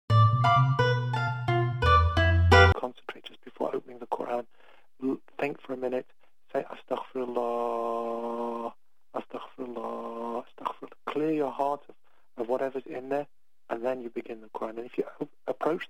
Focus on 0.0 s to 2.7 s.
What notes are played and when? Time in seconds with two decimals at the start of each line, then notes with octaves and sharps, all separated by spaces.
0.10 A2 D5
0.33 B2
0.44 F5 B5 D6
0.56 C3
0.79 B2 B4
1.13 F5 A5
1.48 B2 F4
1.82 E2 B4 D5
2.17 F2 E4
2.52 G4 B4 F5